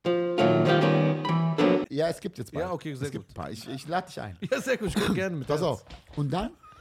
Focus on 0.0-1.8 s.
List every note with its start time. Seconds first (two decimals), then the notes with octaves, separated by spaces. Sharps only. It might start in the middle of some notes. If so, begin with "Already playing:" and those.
0.06 F3
0.38 A#2 D#3 F#3 A3 F4
0.65 D#3 F3 G3 D#4 F4 G4
0.81 D#3 G3 B3 C#4
1.25 E3 B5
1.58 F3 F#3 A#3 B3 D4 A4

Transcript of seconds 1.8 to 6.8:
Ja, es gibt jetzt bald. Ja, okay, sehr es gibt gut. ein paar. Ich, ich lade dich ein. Ja, sehr gut, ich komme gerne mit. Pass auf. Und dann,